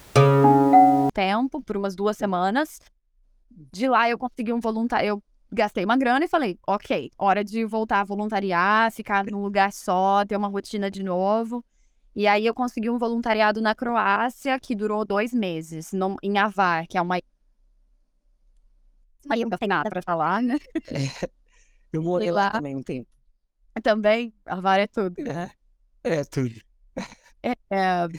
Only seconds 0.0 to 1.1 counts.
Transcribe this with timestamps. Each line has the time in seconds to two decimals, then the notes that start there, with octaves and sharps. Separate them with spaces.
0.16 C#3 G#4
0.44 D4
0.73 F#5